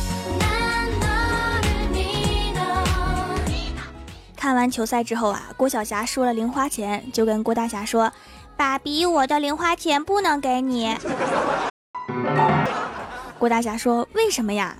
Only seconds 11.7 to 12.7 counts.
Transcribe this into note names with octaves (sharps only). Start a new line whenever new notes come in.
B5
B2
D3 C4 D4
F#4 A5 A#5 C#6 D6 A#6
C2 F2 D3 F5 C#6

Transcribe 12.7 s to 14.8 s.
郭大侠说：“为什么呀？